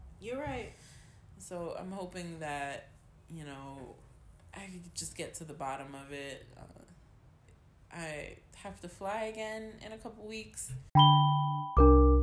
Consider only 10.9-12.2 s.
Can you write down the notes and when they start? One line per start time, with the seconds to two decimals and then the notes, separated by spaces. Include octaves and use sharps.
10.95 D3 G5 B5 G7
11.77 C2 D4 A#4 D6